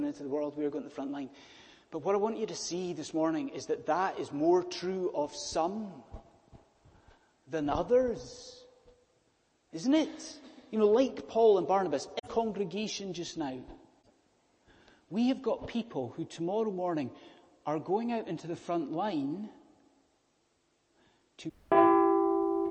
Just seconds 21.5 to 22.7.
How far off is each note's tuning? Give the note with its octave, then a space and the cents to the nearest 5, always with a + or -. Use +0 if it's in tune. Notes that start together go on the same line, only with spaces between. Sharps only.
E4 +35 G4 +0